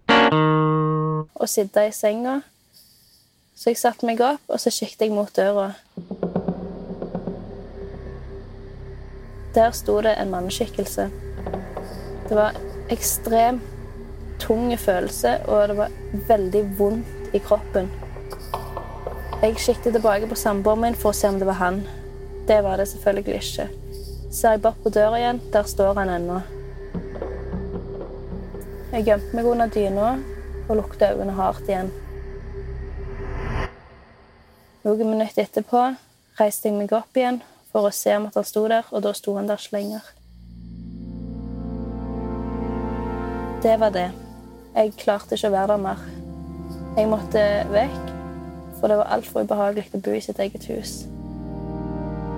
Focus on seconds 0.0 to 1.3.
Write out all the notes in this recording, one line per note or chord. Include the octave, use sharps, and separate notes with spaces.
A#3 C#4 D4 F#4
D#3